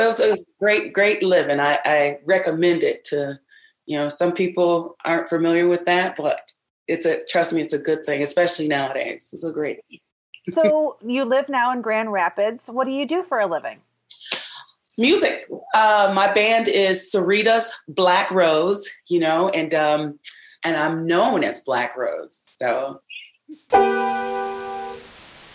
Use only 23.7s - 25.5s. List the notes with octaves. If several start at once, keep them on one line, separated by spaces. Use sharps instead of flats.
A#3 G4 B4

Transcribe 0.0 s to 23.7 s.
it was a great great living I, I recommend it to you know some people aren't familiar with that but it's a trust me it's a good thing especially nowadays it's a great so you live now in grand rapids what do you do for a living Music. Uh, my band is Sarita's Black Rose, you know, and um, and I'm known as Black Rose. So,